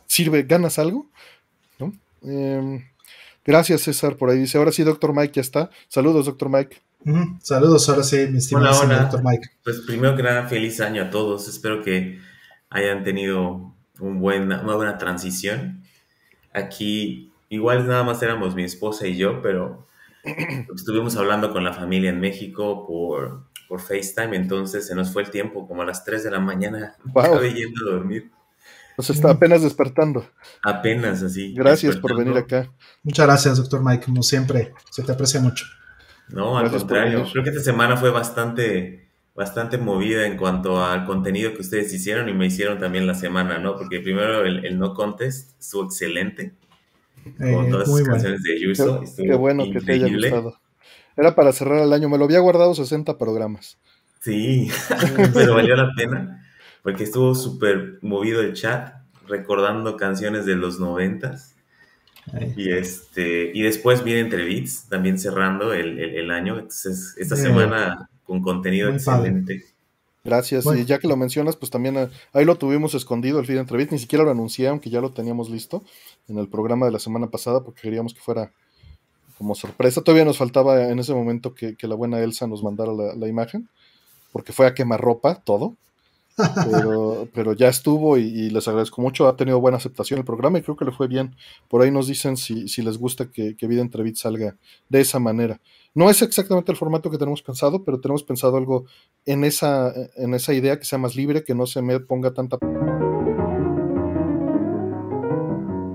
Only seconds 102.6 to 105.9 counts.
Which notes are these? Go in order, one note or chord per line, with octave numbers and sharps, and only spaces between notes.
D#2 C#5
C#5
D#3
C5
F#3 A#4
G#4
D#2
A4
F2 G#4
F#4
D3
F4
F3 D#4
C#4
F2
D4
E3 D#4
D4
E3
C#4
D#4
G#2 D4
E4
F4
G#2
F#4
F#3 F#4
C3 G#4
A#4
D#3 B4
C2
F#2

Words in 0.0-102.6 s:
¿Sirve? ¿Ganas algo? Em, gracias, César, por ahí dice. Ahora sí, doctor Mike ya está. Saludos, doctor Mike. Saludos, ahora sí, mi estimado doctor Mike. Pues primero que nada, feliz año a todos. Espero que hayan tenido un buen, una buena transición. Aquí, igual nada más éramos mi esposa y yo, pero estuvimos hablando con la familia en México por por FaceTime, entonces se nos fue el tiempo, como a las 3 de la mañana, wow. yendo a dormir. Nos está apenas despertando. Apenas así. Gracias por venir acá. Muchas gracias, doctor Mike, como siempre, se te aprecia mucho. No, al contrario, creo que esta semana fue bastante, bastante movida en cuanto al contenido que ustedes hicieron y me hicieron también la semana, ¿no? Porque primero el, No Contest estuvo excelente. Eh, con todas las canciones de Yuso. Qué, qué bueno que te haya gustado. Era para cerrar el año, me lo había guardado 60 programas. Sí, pero valió la pena, porque estuvo súper movido el chat, recordando canciones de los noventas. Y este, y después viene Entre Beats, también cerrando el, año. Entonces, esta semana con contenido excelente. Gracias. Y ya que lo mencionas, pues también eh, ahí lo tuvimos escondido el feed Entre Beats. Ni siquiera lo anuncié, aunque ya lo teníamos listo en el programa de la semana pasada, porque queríamos que fuera como sorpresa. Todavía nos faltaba en ese momento que, la buena Elsa nos mandara la, imagen, porque fue a quemar ropa todo. Pero, ya estuvo y, les agradezco mucho. Ha tenido buena aceptación el programa y creo que le fue bien. Por ahí nos dicen si, les gusta que, Vida Entrevit salga de esa manera. No es exactamente el formato que tenemos pensado, pero tenemos pensado algo en esa, en esa idea que sea más libre, que no se me ponga tanta